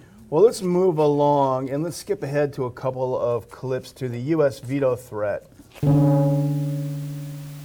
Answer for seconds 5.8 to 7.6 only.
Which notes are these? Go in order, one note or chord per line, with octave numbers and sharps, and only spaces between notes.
D3 C#4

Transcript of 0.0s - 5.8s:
Well, let's move along and let's skip ahead to a couple of clips to the U.S. veto threat.